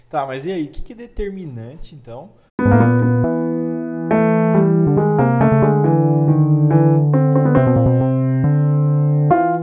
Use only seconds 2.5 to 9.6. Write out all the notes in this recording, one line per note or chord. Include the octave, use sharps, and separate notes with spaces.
B3
G#2
A2 A#3
A#2 B3
B3
E3
A3
G3
D3
D#3 G#3
C3 A#3
C#3 A3
C#3
D3 G#3
E3
D#3
E3
C4
C4
B3
C3 C4
B2
A#2
B2
C3
D3
E3 F4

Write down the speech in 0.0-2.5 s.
Tá, mas e aí, o que, que é determinante, então,